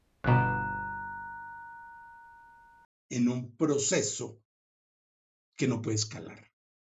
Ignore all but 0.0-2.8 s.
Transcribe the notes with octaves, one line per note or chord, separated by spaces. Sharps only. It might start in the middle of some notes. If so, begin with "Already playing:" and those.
G1 B2 A#5 F#6